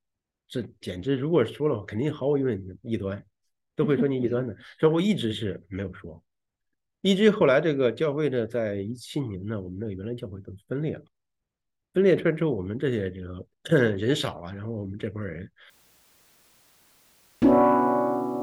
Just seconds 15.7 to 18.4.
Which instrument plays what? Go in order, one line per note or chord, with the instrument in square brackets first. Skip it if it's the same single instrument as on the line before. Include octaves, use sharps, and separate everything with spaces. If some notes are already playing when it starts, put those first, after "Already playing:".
[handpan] B3 C#4 D4 E4 F#4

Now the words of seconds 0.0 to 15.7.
这简直如果说了，肯定毫无疑问异端，都会说你异端的。所以我一直是没有说，一直后来这个教会呢，在一七年呢，我们那个原来教会都分裂了，分裂出来之后，我们这些这个人少啊，然后我们这波人